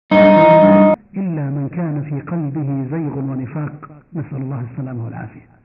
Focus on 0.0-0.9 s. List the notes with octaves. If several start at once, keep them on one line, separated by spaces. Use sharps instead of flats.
G2 D#4
E3
G2